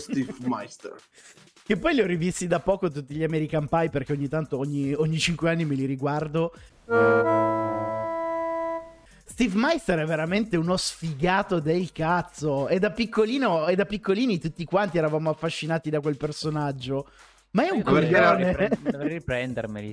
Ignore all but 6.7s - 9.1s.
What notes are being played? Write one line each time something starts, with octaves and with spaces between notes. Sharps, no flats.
A2 A#3 A#4
A2 E4 E5
G#2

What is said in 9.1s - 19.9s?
Steve Meister è veramente uno sfigato del cazzo. E da piccolino, e da piccolini tutti quanti eravamo affascinati da quel personaggio. Ma è un dovrei, coglione. ripre- dovrei riprendermeli,